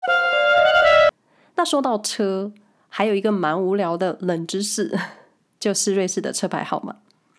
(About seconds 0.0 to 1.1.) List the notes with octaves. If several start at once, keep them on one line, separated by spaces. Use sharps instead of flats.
F#5
C5 F5
D5
D#5
F#5
F5
D5 E5
D#5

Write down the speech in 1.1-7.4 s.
那说到车，还有一个蛮无聊的冷知识，就是瑞士的车牌号码。